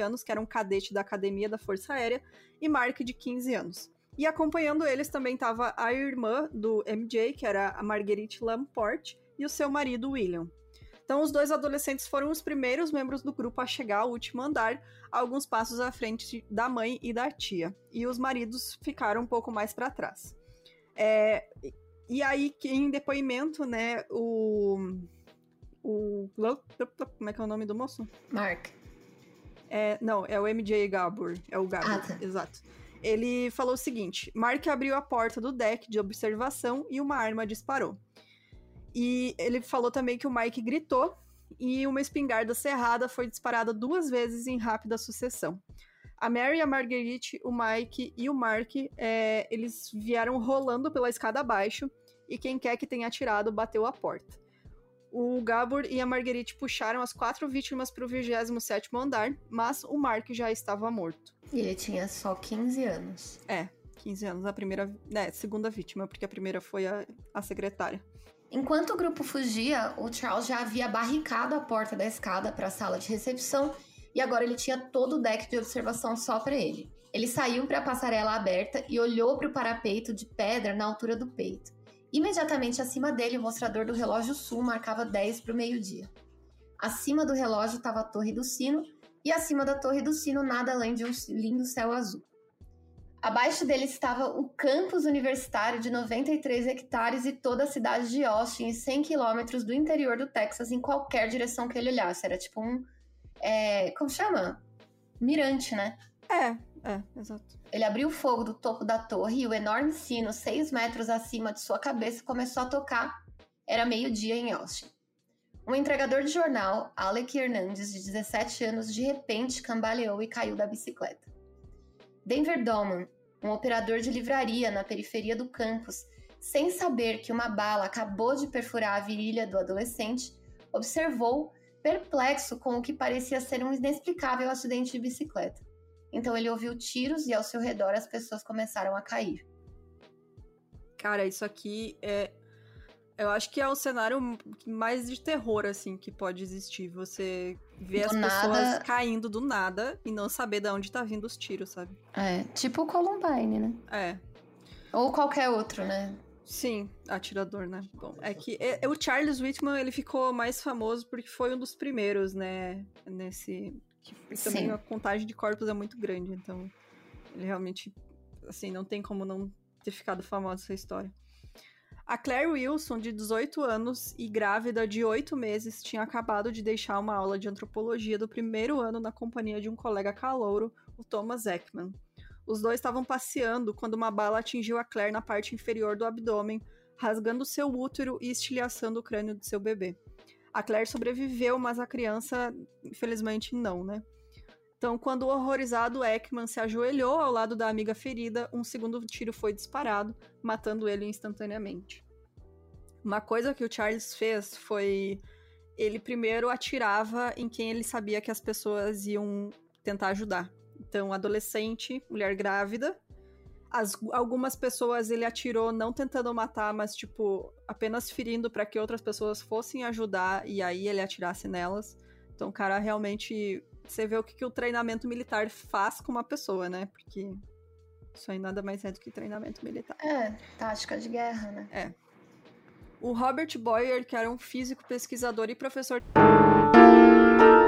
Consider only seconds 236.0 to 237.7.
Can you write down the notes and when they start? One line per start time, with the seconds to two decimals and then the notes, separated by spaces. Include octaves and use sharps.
236.16 A2 D#3 G#3 D4 A4
236.74 A#3 E4 F4 G4
237.39 D#4 A4 A#4